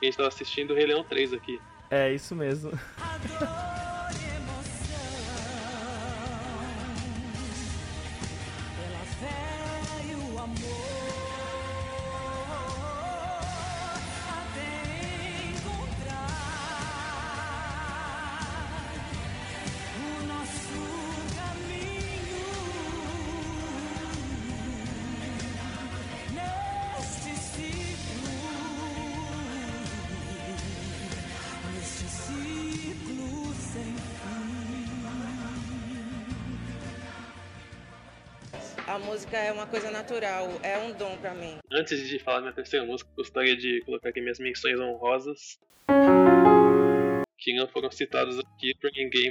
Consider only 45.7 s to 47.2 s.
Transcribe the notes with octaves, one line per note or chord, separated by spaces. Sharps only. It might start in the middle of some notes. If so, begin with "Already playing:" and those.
C#4
F#3
F4
G#4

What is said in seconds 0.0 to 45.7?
a gente tava assistindo o Rei Leão 3 aqui. É, isso mesmo. Música é uma coisa natural, é um dom pra mim. Antes de falar da minha terceira música, gostaria de colocar aqui minhas menções honrosas,